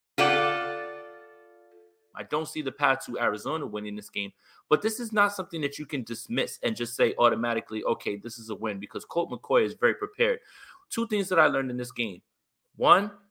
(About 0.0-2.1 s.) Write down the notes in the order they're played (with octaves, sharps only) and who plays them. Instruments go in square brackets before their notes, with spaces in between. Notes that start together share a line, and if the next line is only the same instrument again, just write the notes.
[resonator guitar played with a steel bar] F4 A4 D5 F#5